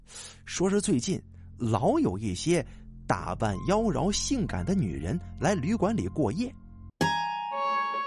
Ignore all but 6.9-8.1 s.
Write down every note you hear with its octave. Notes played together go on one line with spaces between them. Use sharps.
G#5 A#5
C#5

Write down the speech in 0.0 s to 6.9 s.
说是最近老有一些打扮妖娆性感的女人来旅馆里过夜，